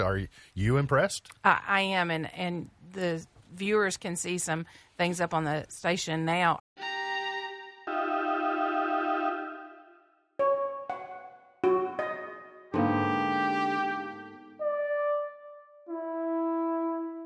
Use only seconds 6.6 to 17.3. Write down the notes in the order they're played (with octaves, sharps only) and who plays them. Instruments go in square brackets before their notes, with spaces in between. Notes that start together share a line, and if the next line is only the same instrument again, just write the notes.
[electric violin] G4 A#5
[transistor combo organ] D#4 F4 G4 E5
[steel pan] C#5
F#5
F#4
D#5
[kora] G#2 B3 [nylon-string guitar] D3 [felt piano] A#3 F5 [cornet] G4
[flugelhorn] D5
[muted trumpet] E4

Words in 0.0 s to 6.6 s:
Are you impressed? I, I am, and and the viewers can see some things up on the station now.